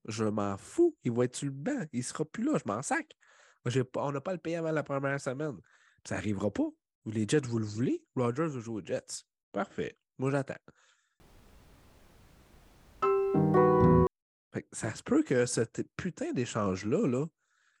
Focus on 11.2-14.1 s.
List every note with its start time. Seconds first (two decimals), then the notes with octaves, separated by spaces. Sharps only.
13.02 G4 C6 E6
13.34 G2 D#3
13.54 F#4 B4
13.80 D#1 A1 E2